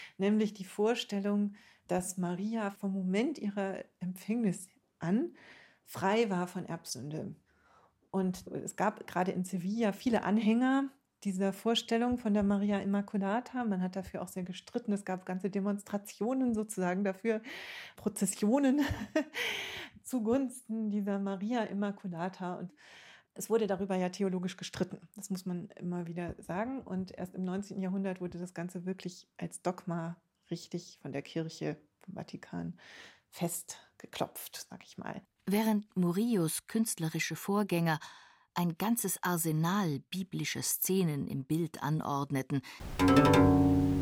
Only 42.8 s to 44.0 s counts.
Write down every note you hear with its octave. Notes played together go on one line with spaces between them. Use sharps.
F#2
C3
D3
G2
F#2